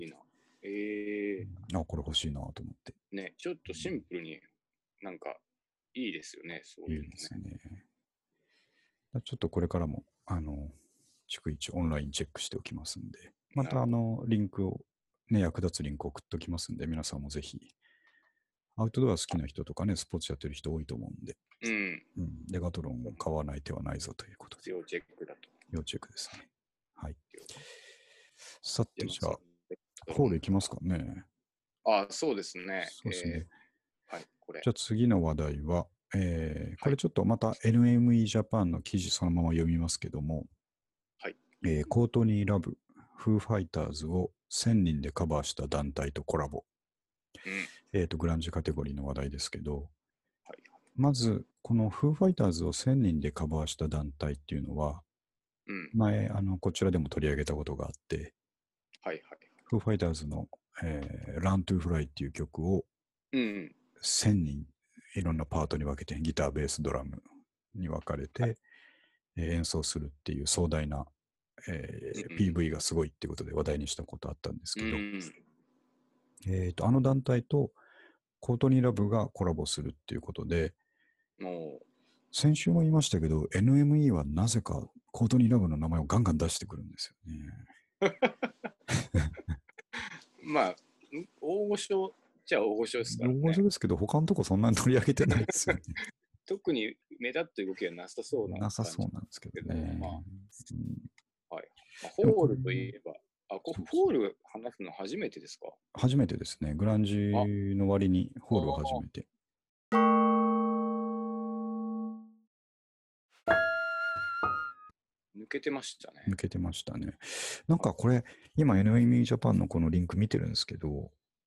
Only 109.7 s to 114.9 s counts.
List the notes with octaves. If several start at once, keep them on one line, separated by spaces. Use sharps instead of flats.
A3 A#4 G5 C#6
E5 F6 G#6
D#6